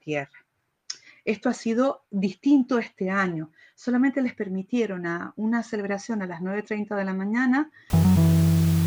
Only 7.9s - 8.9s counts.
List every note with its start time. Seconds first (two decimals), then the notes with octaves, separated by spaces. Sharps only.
7.93 F#2 E3
8.05 F#3
8.17 E3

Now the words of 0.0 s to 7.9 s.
tierra. Esto ha sido distinto este año. Solamente les permitieron a una celebración a las 9.30 de la mañana